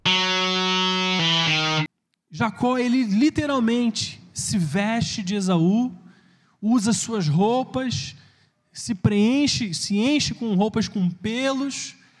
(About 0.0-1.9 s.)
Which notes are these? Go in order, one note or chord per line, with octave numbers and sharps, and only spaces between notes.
F#3
E3
D#3